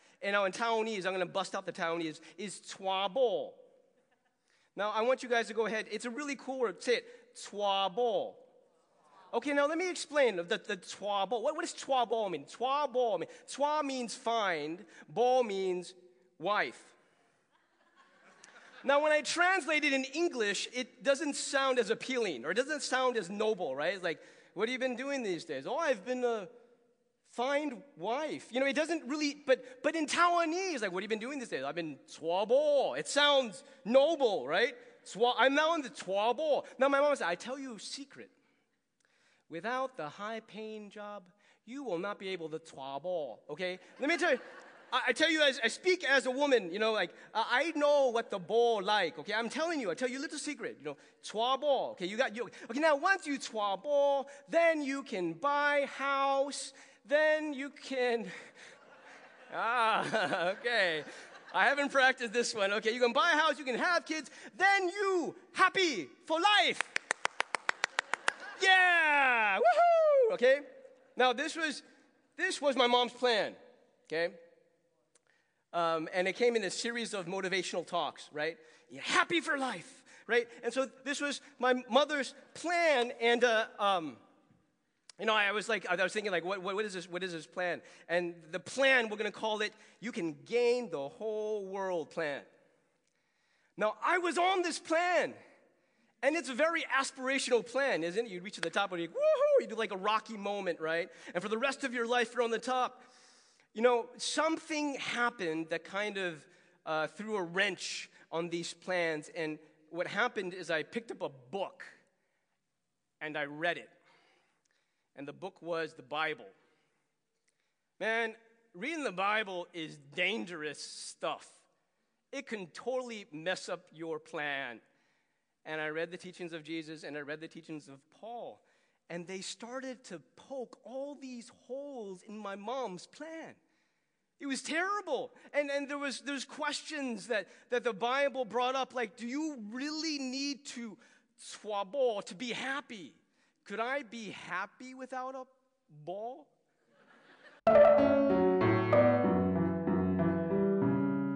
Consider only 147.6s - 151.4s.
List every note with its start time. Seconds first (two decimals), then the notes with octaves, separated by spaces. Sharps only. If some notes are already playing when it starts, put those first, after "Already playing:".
147.67 A3 E5
147.75 D5
147.85 E5
147.98 C#4
148.30 F#3
148.61 A2
148.93 B3 D5
149.24 F#2
149.55 E3
149.87 F#2
150.19 E3
150.50 G3
150.82 C#3